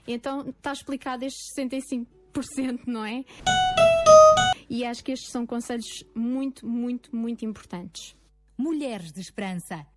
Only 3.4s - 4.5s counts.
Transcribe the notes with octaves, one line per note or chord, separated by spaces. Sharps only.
F#5
E5
D#5
F#5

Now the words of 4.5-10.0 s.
E acho que estes são conselhos muito, muito, muito importantes. Mulheres de Esperança.